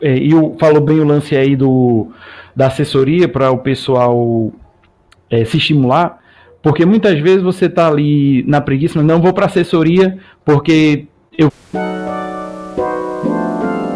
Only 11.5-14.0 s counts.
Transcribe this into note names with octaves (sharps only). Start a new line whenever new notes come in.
F#3 D#4 A4 F#5
D5
D#4 F#4 B4 C5
F3 A3 B3 D4 C5
G3 C4 A4 F5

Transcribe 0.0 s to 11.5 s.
É, e o, falou bem o lance aí do, da assessoria para o pessoal é, se estimular, porque muitas vezes você está ali na preguiça, mas não vou para assessoria porque eu